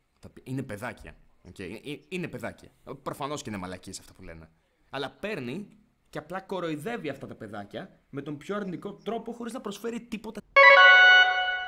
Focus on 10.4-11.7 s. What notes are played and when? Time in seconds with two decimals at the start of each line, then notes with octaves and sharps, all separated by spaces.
10.56 C#5
10.63 B5
10.70 C#5
10.77 F#5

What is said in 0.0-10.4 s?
τα οποία- Είναι παιδάκια. Okay. Είναι, είναι παιδάκια. Προφανώς και είναι μαλακίες αυτά που λένε. Αλλά παίρνει και απλά κοροϊδεύει αυτά τα παιδάκια με τον πιο αρνητικό τρόπο χωρίς να προσφέρει τίποτα